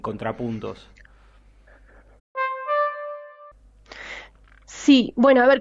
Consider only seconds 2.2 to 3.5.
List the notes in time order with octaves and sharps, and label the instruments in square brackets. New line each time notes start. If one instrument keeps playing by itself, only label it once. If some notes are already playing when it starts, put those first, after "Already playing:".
[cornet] C5
D5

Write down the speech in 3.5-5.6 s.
Sí, bueno, a ver,